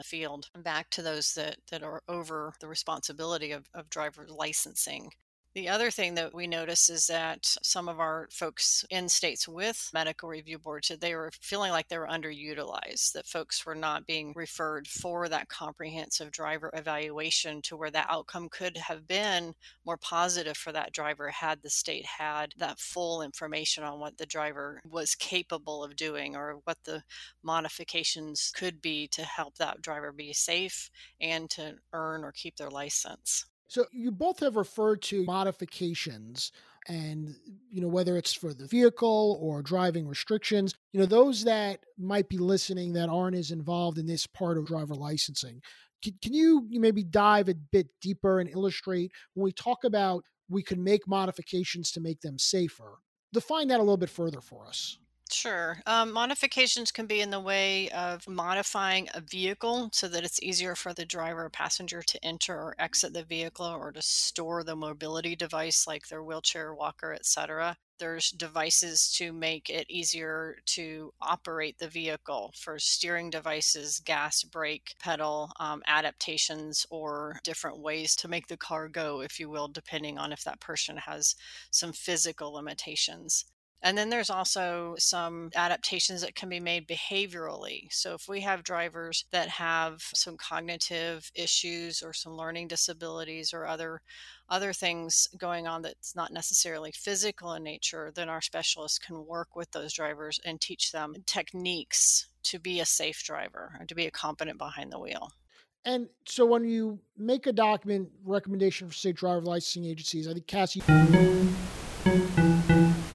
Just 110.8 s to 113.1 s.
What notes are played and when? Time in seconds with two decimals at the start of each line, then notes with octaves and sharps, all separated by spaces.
110.89 D#3
111.01 E3
111.13 F#3
112.06 F#3
112.37 E3
112.69 E3